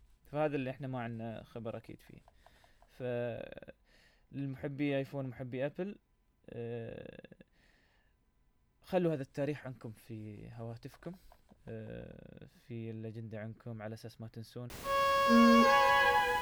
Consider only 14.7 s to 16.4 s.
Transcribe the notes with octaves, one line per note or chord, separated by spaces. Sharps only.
C#5
A#3
B4 G#5 B5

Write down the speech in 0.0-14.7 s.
فهذا اللي إحنا ما عندنا خبر أكيد فيه. ف للمحبي آيفون محبي أبل أه، خلوا هذا التاريخ عندكم في هواتفكم آه، في الأجندة عندكم على أساس ما تنسون